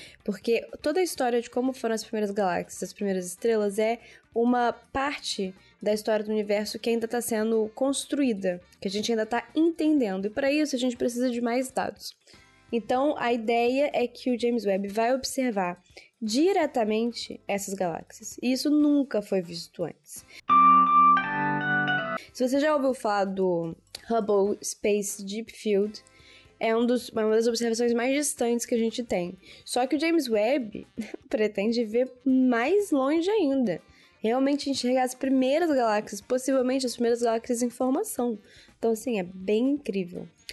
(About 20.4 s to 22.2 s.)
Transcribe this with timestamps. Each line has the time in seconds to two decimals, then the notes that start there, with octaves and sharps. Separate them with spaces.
20.49 F#3 C4 D6
20.87 D6
21.17 G5
21.24 D3 G3 B3 A5
21.61 F#5
21.88 F#5
21.98 F#3 B3 E5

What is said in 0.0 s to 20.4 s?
Porque toda a história de como foram as primeiras galáxias, as primeiras estrelas, é uma parte da história do universo que ainda está sendo construída, que a gente ainda está entendendo. E para isso a gente precisa de mais dados. Então, a ideia é que o James Webb vai observar diretamente essas galáxias. E isso nunca foi visto antes.